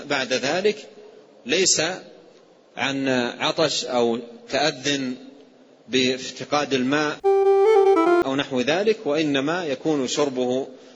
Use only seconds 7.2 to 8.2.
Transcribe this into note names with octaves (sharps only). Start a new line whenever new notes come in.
G4
G4
A4
G4
G4
E4
F4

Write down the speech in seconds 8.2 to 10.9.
أو نحو ذلك وإنما يكون شربه